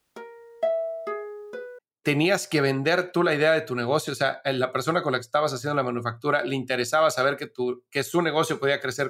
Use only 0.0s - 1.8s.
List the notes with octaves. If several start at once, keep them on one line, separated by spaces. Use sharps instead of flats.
A#4
E5
G#4
B4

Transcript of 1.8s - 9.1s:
tenías que vender tú la idea de tu negocio, o sea, la persona con la que estabas haciendo la manufactura, ¿le interesaba saber que, tu, que su negocio podía crecer